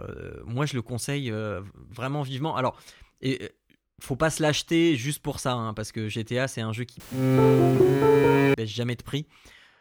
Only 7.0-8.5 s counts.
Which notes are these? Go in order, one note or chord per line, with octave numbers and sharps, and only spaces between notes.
C3
A4
F4
C#3 F#4
A4
A#4